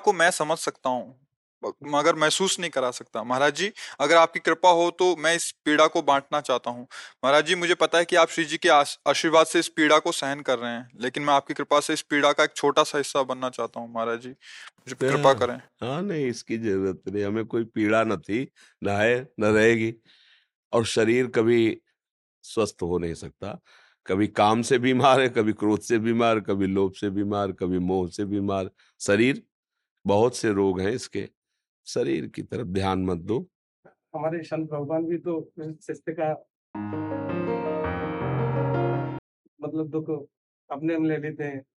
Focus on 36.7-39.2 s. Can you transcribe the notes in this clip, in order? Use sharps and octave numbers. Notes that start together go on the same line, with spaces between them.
G#2
D#3
C#4
F3
A#3
D#4
F2
D#3
F1
A#3
C#4
F4
D#3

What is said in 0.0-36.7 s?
को मैं समझ सकता हूँ। मगर महसूस नहीं करा सकता। महाराज जी अगर आपकी कृपा हो तो मैं इस पीड़ा को बांटना चाहता हूँ। महाराज जी मुझे पता है कि आप श्री जी के आशीर्वाद से इस पीड़ा को सहन कर रहे हैं लेकिन मैं आपकी कृपा से इस पीड़ा का एक छोटा सा हिस्सा बनना चाहता हूँ महाराज जी। मुझे कृपा करें। हाँ नहीं इसकी ज़रूरत नहीं हमें कोई पीड़ा न थी न है न रहेगी और शरीर कभी स्वस्थ हो नहीं सकता। कभी काम से बीमार है कभी क्रोध से बीमार कभी लोभ से बीमार कभी मोह से बीमार। शरीर बहुत से रोग हैं इसके। शरीर की तरफ़ ध्यान मत दो। हमारे संत भगवान भी तो शिष्य का